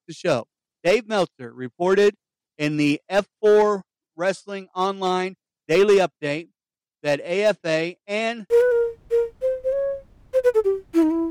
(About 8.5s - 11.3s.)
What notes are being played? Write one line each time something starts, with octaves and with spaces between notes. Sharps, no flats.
A#4
B4
A#4
A#4
C5
C5
C#5
C5
B4
A4
G4
E4
D#4
E4